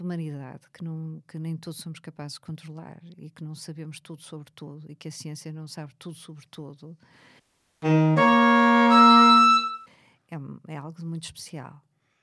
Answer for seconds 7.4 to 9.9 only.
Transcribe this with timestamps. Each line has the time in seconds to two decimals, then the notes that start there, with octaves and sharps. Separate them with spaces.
7.84 D#3
8.16 A#3 C#5
8.90 E6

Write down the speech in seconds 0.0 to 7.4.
de humanidade que, não, que nem todos somos capazes de controlar e que não sabemos tudo sobre tudo e que a ciência não sabe tudo sobre tudo,